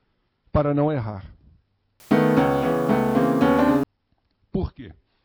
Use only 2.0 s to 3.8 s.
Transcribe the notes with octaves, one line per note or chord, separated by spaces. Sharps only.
D#3 A3 B3
C#2 B3 C#4
C#3 E3 B3 C#4
C#2 A3 B3
C#3 E3 A#3 C4
D#2 B3 C#4
C4 D4
C#3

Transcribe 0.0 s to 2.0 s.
para não errar.